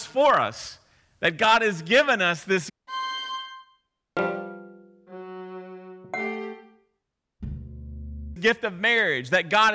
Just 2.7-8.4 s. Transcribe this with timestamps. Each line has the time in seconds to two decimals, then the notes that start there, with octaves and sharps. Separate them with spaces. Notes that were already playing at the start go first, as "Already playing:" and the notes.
2.89 C6 G6
4.17 F3 G3 B4
5.08 F#3
6.14 A3 G4 F#5
7.42 D2 B2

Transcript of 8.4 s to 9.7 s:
gift of marriage, that God